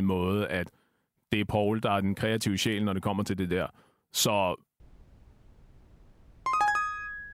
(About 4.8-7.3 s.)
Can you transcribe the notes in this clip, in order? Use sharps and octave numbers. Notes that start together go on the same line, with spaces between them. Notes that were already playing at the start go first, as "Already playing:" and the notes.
C6
D#6
G#5
G#6
D#6